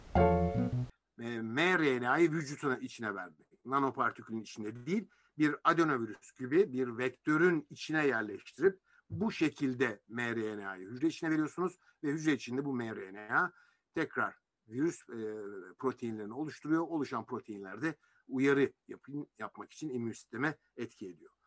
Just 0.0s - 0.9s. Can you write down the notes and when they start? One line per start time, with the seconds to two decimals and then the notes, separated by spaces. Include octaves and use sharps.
0.15 E2 F3 A4 C#5 F5
0.54 A#2 F#3 B3
0.72 B2